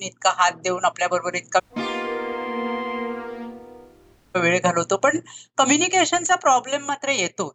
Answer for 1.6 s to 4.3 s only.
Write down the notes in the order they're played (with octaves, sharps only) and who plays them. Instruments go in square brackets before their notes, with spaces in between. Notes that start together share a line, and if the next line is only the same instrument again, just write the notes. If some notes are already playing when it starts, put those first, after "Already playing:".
[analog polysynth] A#3 [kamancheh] B3 A#4 [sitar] D#4 F4 G4 [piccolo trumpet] C6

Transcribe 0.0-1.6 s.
इतका हात देऊन आपल्या बरोबर इतका